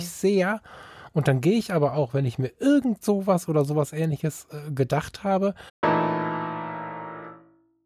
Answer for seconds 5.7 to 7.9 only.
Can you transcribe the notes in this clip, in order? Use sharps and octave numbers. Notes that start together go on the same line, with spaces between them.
A1 A#2 E3 A3 D#4 E4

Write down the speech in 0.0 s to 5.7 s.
ich sehr. Und dann gehe ich aber auch, wenn ich mir irgend sowas oder sowas ähnliches äh, gedacht habe,